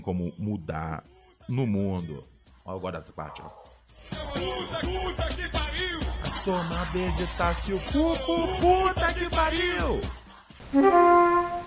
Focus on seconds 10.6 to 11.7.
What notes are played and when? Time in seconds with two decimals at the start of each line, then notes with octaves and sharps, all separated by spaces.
10.73 C#4
10.82 G4
10.91 F4